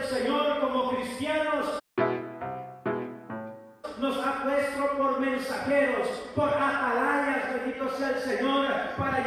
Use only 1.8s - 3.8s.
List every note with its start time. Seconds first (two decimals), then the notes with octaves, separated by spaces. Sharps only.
1.98 B2 G#3 B3 E4
2.41 C2
2.86 B2 G#3 B3 E4
3.30 A2